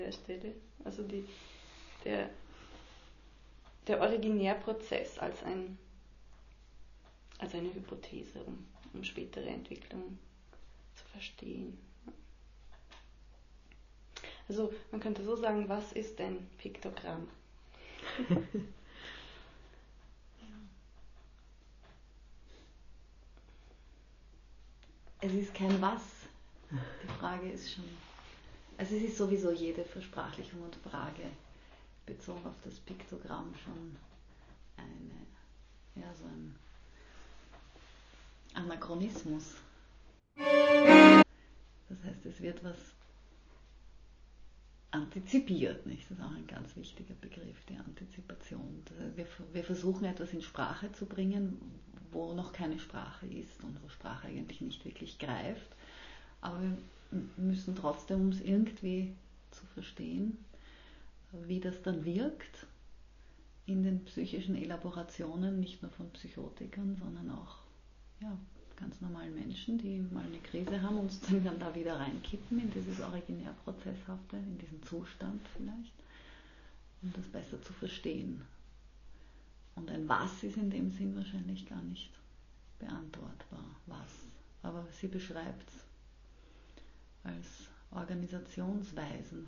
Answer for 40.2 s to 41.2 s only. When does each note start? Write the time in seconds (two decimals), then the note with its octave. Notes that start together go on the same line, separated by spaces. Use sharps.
40.40 D4 C#5 D5
40.85 G3 B3 C#4 D#4 F4 G#4